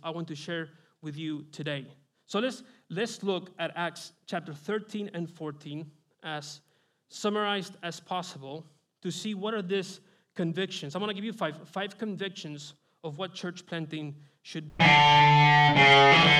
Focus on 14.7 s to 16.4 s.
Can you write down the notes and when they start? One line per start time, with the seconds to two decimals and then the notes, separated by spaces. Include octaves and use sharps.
14.80 E3
14.84 D3
15.76 C#3
16.12 E3
16.22 D3